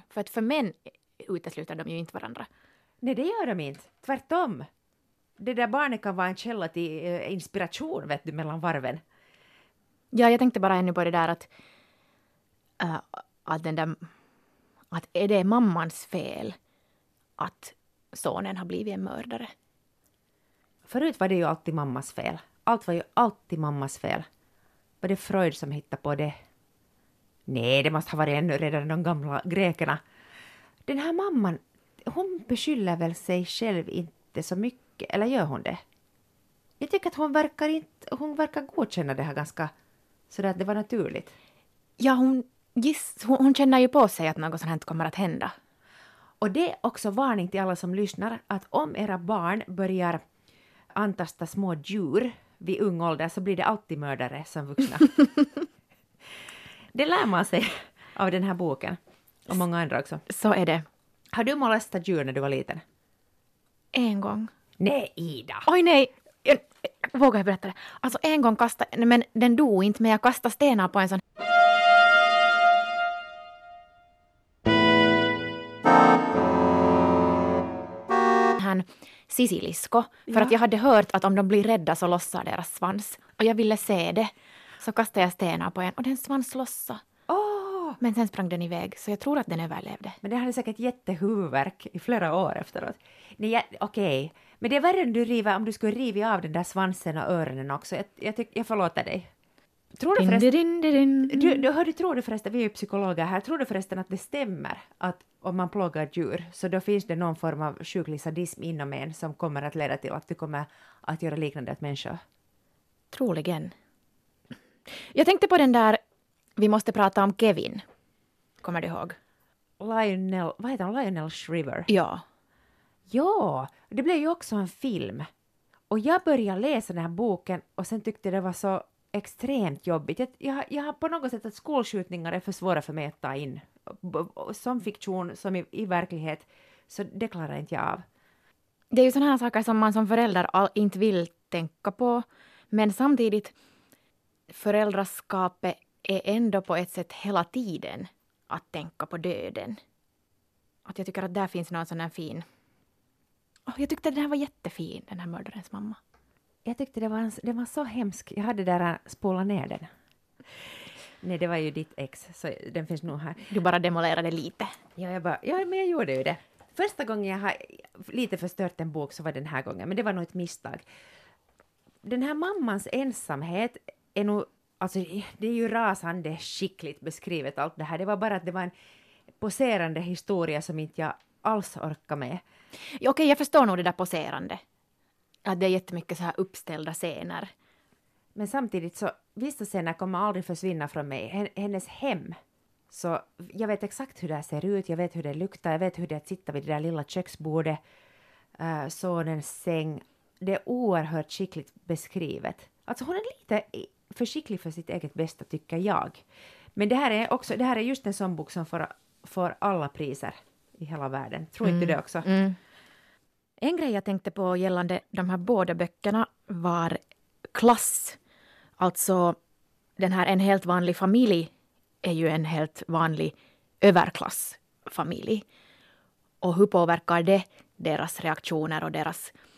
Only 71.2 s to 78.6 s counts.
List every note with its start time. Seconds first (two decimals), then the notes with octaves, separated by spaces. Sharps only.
71.40 D#5 F5
74.66 E2 A2 B4
75.85 D3 F3 A#3 C4 D#4 A4
76.34 F2 A2 F#3
78.10 A#3 F#4 G4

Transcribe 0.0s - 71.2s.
För att för män utesluter de ju inte varandra. Nej, det gör de inte. Tvärtom. Det där barnet kan vara en källa till eh, inspiration, vet du, mellan varven. Ja, jag tänkte bara ännu på det där att, äh, att den där... Att är det mammans fel att sonen har blivit en mördare? Förut var det ju alltid mammas fel. Allt var ju alltid mammas fel. Var det Freud som hittade på det? Nej, det måste ha varit ännu redan de gamla grekerna. Den här mamman, hon beskyller väl sig själv inte så mycket, eller gör hon det? Jag tycker att hon verkar, inte, hon verkar godkänna det här ganska sådär att det var naturligt. Ja, hon giss, hon, hon känner ju på sig att något sånt här kommer att hända. Och det är också varning till alla som lyssnar att om era barn börjar antasta små djur vid ung ålder så blir det alltid mördare som vuxna. det lär man sig av den här boken. Och många andra också. Så är det. Har du molestat djur när du var liten? En gång. Nej, Ida! Oj nej! Jag, jag vågar jag berätta det? Alltså en gång kastade, men den dog inte, men jag kastade stenar på en sån